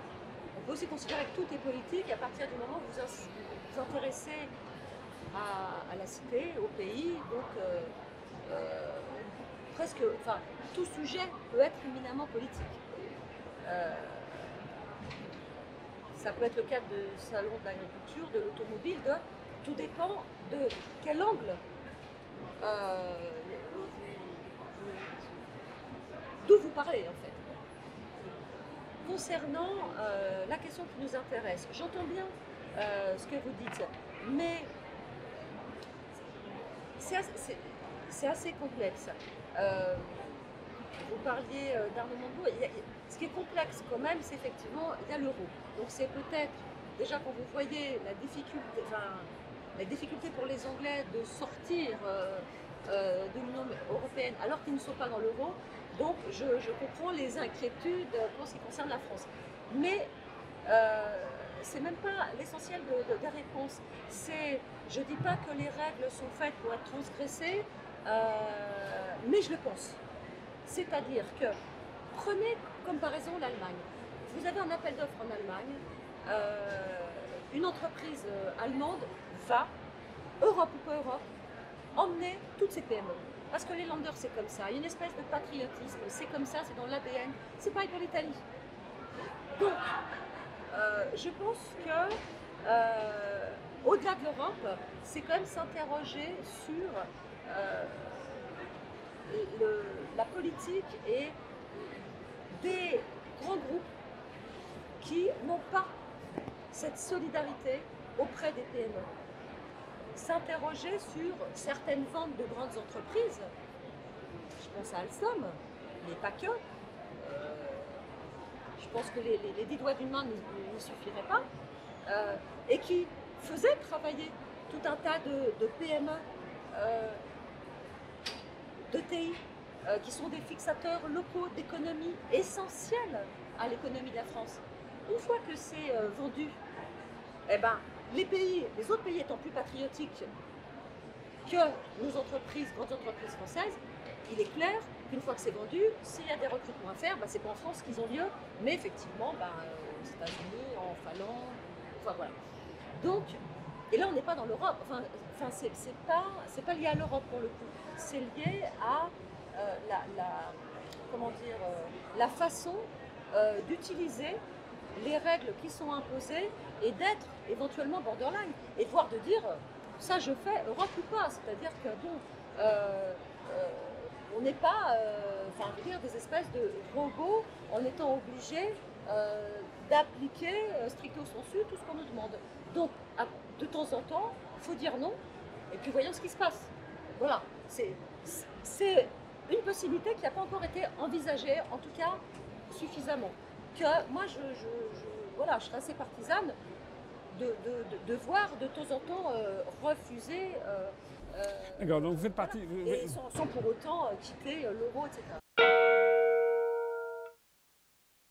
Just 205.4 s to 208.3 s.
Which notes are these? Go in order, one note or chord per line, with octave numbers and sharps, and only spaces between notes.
A#4 E5 F#5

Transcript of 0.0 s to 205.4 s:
on peut aussi considérer que tout est politique à partir du moment où vous vous intéressez à, la cité, au pays. Donc, euh, euh, presque, enfin, tout sujet peut être éminemment politique. Euh, ça peut être le cas de salon de l'agriculture, de l'automobile, de, tout dépend de quel angle d'où vous parlez en fait. Concernant la question qui nous intéresse, j'entends bien ce que vous dites, mais c'est assez, complexe. Euh, vous parliez euh, d'armement de Ce qui est complexe quand même, c'est effectivement, il y a l'euro. Donc c'est peut-être, déjà quand vous voyez la difficulté, pour les Anglais de sortir euh, de l'Union européenne alors qu'ils ne sont pas dans l'euro, donc je, comprends les inquiétudes pour ce qui concerne la France. Mais c'est même pas l'essentiel de, des réponses. C'est, je dis pas que les règles sont faites pour être transgressées, euh, mais je le pense. C'est-à-dire que prenez comme comparaison l'Allemagne. Vous avez un appel d'offres en Allemagne. Euh, une entreprise euh, allemande va, Europe ou pas Europe, emmener toutes ses PME. Parce que les landers, c'est comme ça. Il y a une espèce de patriotisme. C'est comme ça, c'est dans l'ADN. C'est pareil pour l'Italie. Donc, euh, je pense que au-delà de l'Europe, c'est quand même s'interroger sur la politique et des grands groupes qui n'ont pas cette solidarité auprès des PME. S'interroger sur certaines ventes de grandes entreprises, je pense à Alstom, mais pas que, je pense que les, dix doigts d'une main ne, suffiraient pas, euh, et qui faisaient travailler tout un tas de, PME, euh, de TI, euh, qui sont des fixateurs locaux d'économie essentiels à l'économie de la France. Une fois que c'est vendu, eh ben, les pays, les autres pays étant plus patriotiques que nos entreprises, grandes entreprises françaises, il est clair qu'une fois que c'est vendu, s'il y a des recrutements à faire, bah, c'est pas en France qu'ils ont lieu, mais effectivement bah, aux États-Unis, en Finlande, enfin voilà. Donc, et là on n'est pas dans l'Europe, enfin, enfin pas lié à l'Europe pour le coup, c'est lié à euh, la, comment dire, euh, la façon euh, d'utiliser les règles qui sont imposées et d'être éventuellement borderline et voire de dire ça je fais Europe ou pas, c'est-à-dire que bon on n'est pas, enfin, dire des espèces de robots en étant obligés euh, d'appliquer stricto sensu tout ce qu'on nous demande. Donc, de temps en temps, faut dire non, et puis voyons ce qui se passe. Voilà, c'est une possibilité qui n'a pas encore été envisagée, en tout cas suffisamment. Que moi, je, voilà, je serais assez partisane de, voir de temps en temps refuser euh, D'accord, donc vous faites partie. Et sans, pour autant euh, quitter euh, l'euro, etc.